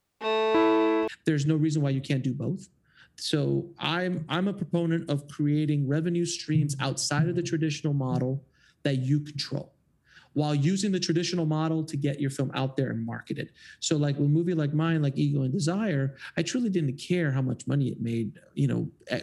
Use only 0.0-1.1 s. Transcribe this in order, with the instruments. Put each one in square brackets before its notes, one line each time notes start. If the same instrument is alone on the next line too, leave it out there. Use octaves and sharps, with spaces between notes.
[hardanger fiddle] A3
[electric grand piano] E4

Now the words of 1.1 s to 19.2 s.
there's no reason why you can't do both. So I'm I'm a proponent of creating revenue streams outside of the traditional model that you control while using the traditional model to get your film out there and marketed. So like a movie like mine, like Ego and Desire, I truly didn't care how much money it made, you know,